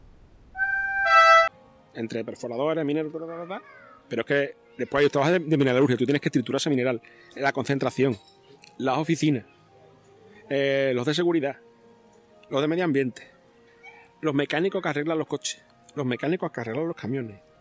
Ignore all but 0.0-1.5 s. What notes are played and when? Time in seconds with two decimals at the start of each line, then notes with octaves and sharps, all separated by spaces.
0.56 G5
1.05 E5